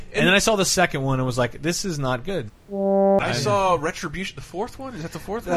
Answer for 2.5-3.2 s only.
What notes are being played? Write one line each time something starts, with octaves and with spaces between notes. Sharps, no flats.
G3